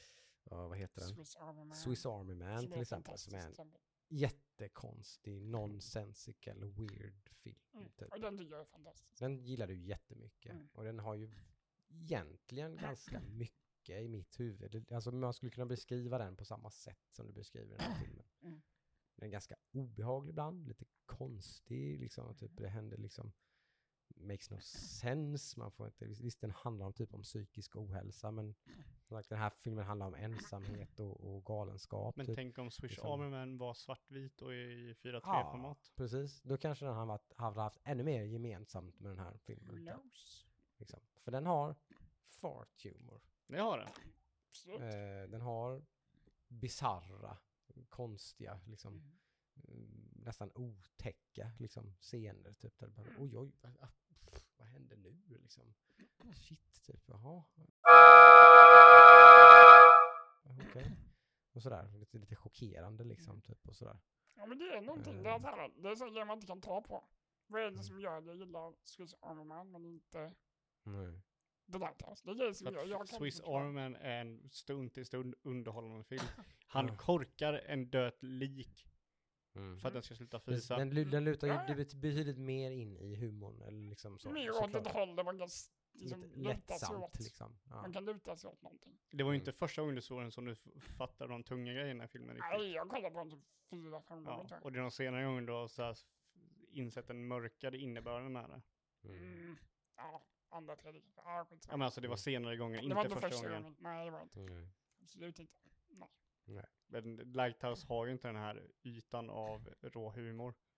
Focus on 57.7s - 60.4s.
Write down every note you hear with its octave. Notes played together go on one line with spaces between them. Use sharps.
B4 E5 F5 G#5 D6 D#6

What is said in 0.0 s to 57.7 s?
ja, vad heter den? Swiss Army Man. Swiss Army Man till exempel. Som är en jättekonstig, nonsensical, weird film. Mm. Typ. Och den tycker jag är fantastisk. Den gillar du jättemycket. Mm. Och den har ju egentligen ganska mycket i mitt huvud. Alltså man skulle kunna beskriva den på samma sätt som du beskriver den här filmen. Mm. Den är ganska obehaglig ibland, lite konstig liksom. Typ det händer liksom, makes no sense. Man får inte, visst den handlar om typ om psykisk ohälsa men sagt, den här filmen handlar om ensamhet och, och galenskap. Men typ. tänk om Swish liksom- Army var svartvit och i 4.3-format. Precis, då kanske den har varit, hade haft ännu mer gemensamt med den här filmen. knows? Liksom. För den har fart humor. Det har den. Absolut. Eh, den har bizarra, konstiga, liksom, Mm. Mm, nästan otäcka liksom, scener. Typ, där det bara, oj, oj, vad, vad händer nu? Liksom. Shit, typ, jaha,